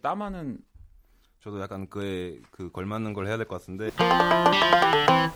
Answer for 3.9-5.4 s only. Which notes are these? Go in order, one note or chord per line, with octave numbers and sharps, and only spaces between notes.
F3 A#3
C4
D4
E4
D4
G3
F3 E4
F4
E3 G4
D3 A4
E3 C4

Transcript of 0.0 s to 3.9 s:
따마는 저도 약간 그에 그 걸맞는 걸 해야 될것 같은데